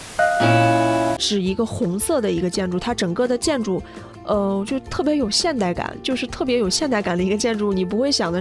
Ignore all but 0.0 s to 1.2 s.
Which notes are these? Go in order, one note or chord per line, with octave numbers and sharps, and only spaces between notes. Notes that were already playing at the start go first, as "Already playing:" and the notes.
D#5 F5 F#6
A#2 C#4 E4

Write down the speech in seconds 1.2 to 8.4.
是一个红色的一个建筑，它整个的建筑。呃，就特别有现代感，就是特别有现代感的一个建筑，你不会想的。